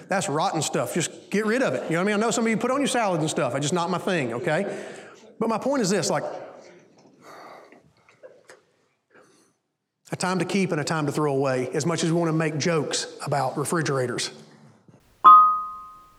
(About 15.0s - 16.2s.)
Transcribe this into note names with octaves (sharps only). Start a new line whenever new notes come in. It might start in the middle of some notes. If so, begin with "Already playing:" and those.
C6 D#6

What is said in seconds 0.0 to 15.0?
That's rotten stuff. Just get rid of it. You know what I mean? I know some of you put on your salads and stuff. It's just not my thing, okay? But my point is this like, a time to keep and a time to throw away, as much as we want to make jokes about refrigerators.